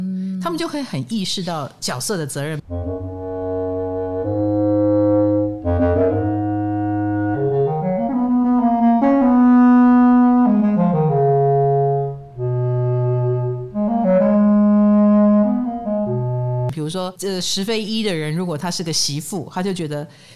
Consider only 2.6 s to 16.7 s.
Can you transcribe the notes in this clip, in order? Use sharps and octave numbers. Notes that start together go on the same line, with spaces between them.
F2
F#2
F#2
G#2
F2
F2
F#2
G#2
C#3
C#3
D#3
F#3
A#3
C#4
B3
B3
B3
A#3
A#3
C#4
B3
G#3
G#3
F3
D#3
C#3
B2
G#3
A#3
F#3
G#3
B3
A#3
G#3
B2